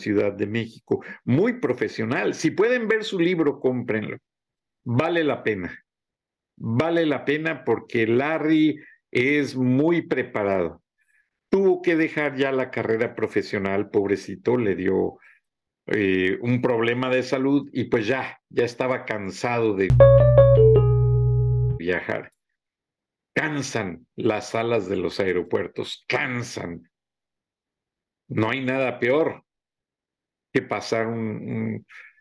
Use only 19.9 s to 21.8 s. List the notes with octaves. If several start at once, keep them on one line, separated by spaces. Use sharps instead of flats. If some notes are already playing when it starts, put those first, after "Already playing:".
Already playing: B1 B2
C#5
D5
C#5
A4
G#4